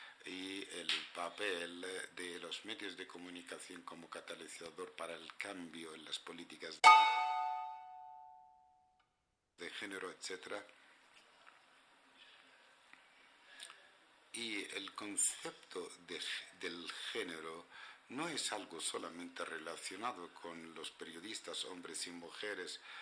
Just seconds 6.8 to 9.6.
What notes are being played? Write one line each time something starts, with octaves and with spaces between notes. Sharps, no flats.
F#5 A5 D#6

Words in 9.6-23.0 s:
de género, etc. Y el concepto del género no es algo solamente relacionado con los periodistas, hombres y mujeres.